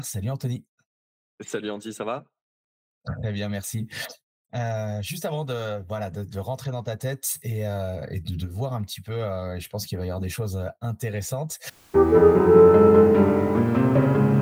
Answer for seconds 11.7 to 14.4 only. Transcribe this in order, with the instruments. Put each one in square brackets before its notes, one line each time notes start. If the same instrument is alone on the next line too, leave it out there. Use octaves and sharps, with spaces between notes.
[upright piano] E2 E3 [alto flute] G4
[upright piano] F2 F3 [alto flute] A4
[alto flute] G#4
[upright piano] F#2 F#3
[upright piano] F3 [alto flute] A4
[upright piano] F#2 F#3
G#2 G#3
G#2 G#3
G2 G3
A#2 A#3
C3 C4
C#3 C#4
G#2 G#3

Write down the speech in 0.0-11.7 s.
Salut Anthony. Salut Andy, ça va? Très bien, merci. Euh, juste avant de voilà de, rentrer dans ta tête et, euh, de, voir un petit peu, je pense qu'il va y avoir des choses intéressantes.